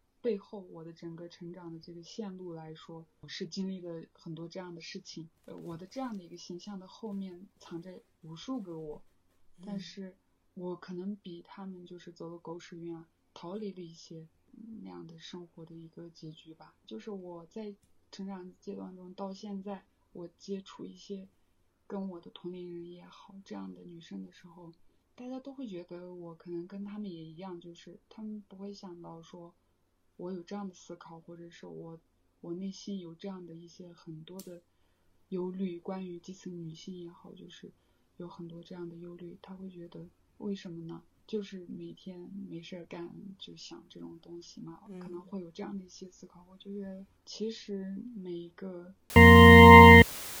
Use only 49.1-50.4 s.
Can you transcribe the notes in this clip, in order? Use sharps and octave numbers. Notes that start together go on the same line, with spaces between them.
F2 A#3 A#5 C6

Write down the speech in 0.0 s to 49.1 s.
背后，我的整个成长的这个线路来说，我是经历了很多这样的事情。呃，我的这样的一个形象的后面藏着无数个我，但是我可能比他们就是走了狗屎运啊，逃离了一些。那样的生活的一个结局吧，就是我在成长阶段中到现在，我接触一些跟我的同龄人也好这样的女生的时候，大家都会觉得我可能跟他们也一样，就是他们不会想到说我有这样的思考，或者是我我内心有这样的一些很多的忧虑，关于这次女性也好，就是有很多这样的忧虑，他会觉得为什么呢？就是每天没事儿干就想这种东西嘛，可能会有这样的一些思考。我觉得其实每一个